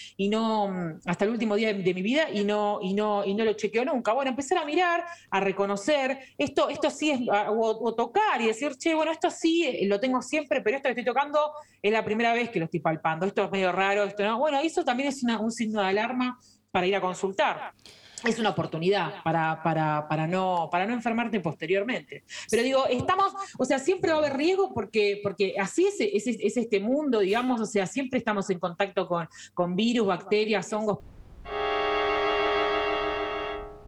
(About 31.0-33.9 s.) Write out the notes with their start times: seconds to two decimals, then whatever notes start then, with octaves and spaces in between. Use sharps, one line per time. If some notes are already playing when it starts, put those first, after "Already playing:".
31.49 D#4 G4 G#4 C#5 E5 F5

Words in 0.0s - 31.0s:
y no, hasta el último día de, de mi vida y no, y no, y no lo chequeo nunca. Bueno, empezar a mirar, a reconocer, esto, esto sí es, a- o, tocar y decir, che, bueno, esto sí eh, lo tengo siempre, pero esto que estoy tocando es la primera vez que lo estoy palpando, esto es medio raro, esto no. Bueno, eso también es un signo de alarma para ir a consultar. Es una oportunidad para, para, para, no, para no enfermarte posteriormente. Pero digo, estamos, o sea, siempre va a haber riesgo porque, porque así es, es, es este mundo, digamos, o sea, siempre estamos en contacto con, con virus, bacterias, hongos,